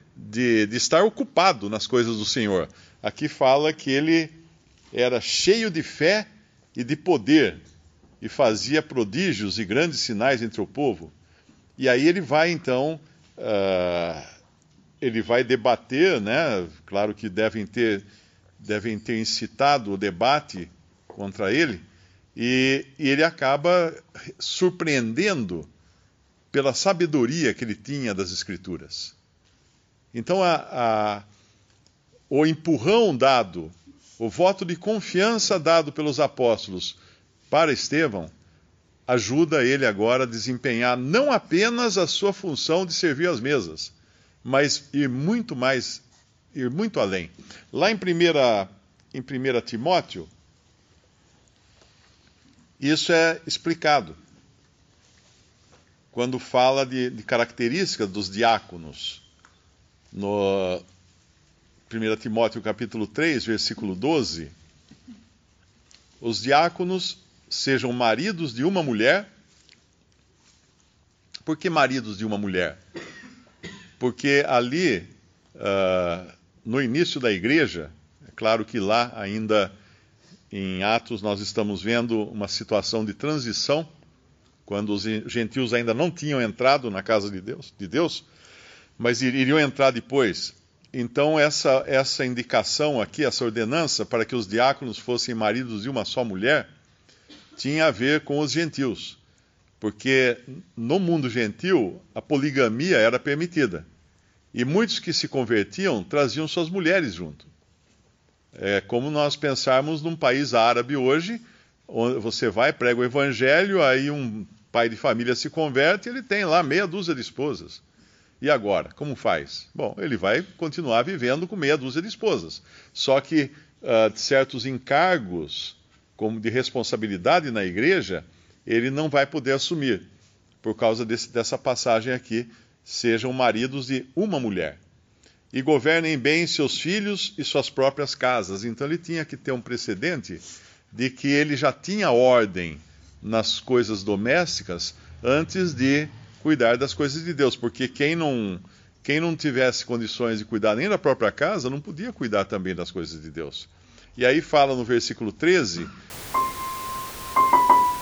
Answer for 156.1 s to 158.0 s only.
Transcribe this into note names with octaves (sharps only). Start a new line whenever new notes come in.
C6
C6
B5
B5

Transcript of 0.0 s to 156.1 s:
de, de estar ocupado nas coisas do Senhor. Aqui fala que ele era cheio de fé e de poder, e fazia prodígios e grandes sinais entre o povo. E aí ele vai então, uh, ele vai debater, né? Claro que devem ter, devem ter incitado o debate contra ele, e, e ele acaba surpreendendo pela sabedoria que ele tinha das Escrituras. Então, a, a, o empurrão dado o voto de confiança dado pelos apóstolos para Estevão ajuda ele agora a desempenhar não apenas a sua função de servir as mesas, mas ir muito mais, ir muito além. Lá em 1 em 1 Timóteo, isso é explicado. Quando fala de, de características dos diáconos. No, 1 Timóteo capítulo 3, versículo 12, os diáconos sejam maridos de uma mulher. Por que maridos de uma mulher? Porque ali, uh, no início da igreja, é claro que lá ainda em Atos nós estamos vendo uma situação de transição, quando os gentios ainda não tinham entrado na casa de Deus, de Deus mas iriam entrar depois. Então, essa, essa indicação aqui, essa ordenança para que os diáconos fossem maridos de uma só mulher, tinha a ver com os gentios. Porque no mundo gentil, a poligamia era permitida. E muitos que se convertiam traziam suas mulheres junto. É como nós pensarmos num país árabe hoje, você vai, prega o evangelho, aí um pai de família se converte, ele tem lá meia dúzia de esposas. E agora, como faz? Bom, ele vai continuar vivendo com meia dúzia de esposas. Só que uh, certos encargos, como de responsabilidade na igreja, ele não vai poder assumir, por causa desse, dessa passagem aqui, sejam maridos de uma mulher. E governem bem seus filhos e suas próprias casas. Então ele tinha que ter um precedente de que ele já tinha ordem nas coisas domésticas antes de cuidar das coisas de Deus, porque quem não quem não tivesse condições de cuidar nem da própria casa não podia cuidar também das coisas de Deus. E aí fala no versículo 13: